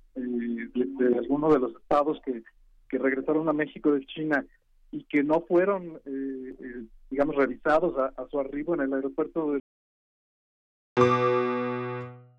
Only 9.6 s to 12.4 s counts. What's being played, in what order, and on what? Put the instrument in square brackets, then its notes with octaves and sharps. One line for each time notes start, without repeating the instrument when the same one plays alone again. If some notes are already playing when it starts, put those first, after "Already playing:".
[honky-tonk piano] B2 D6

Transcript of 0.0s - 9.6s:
eh, de, algunos de los estados que, que regresaron a México de China y que no fueron, eh, eh, digamos, revisados a, su arribo en el aeropuerto de